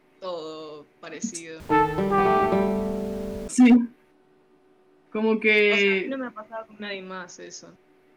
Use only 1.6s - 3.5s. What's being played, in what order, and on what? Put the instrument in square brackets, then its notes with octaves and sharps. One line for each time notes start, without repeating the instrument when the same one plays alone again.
[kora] D#3 [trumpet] A4
[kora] G3
[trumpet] G4
[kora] B3
A3
A3
G3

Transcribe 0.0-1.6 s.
todo parecido.